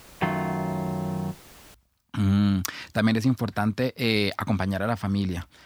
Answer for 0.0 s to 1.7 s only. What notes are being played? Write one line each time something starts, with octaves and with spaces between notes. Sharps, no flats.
F#2 D#3 F#3 A3 F4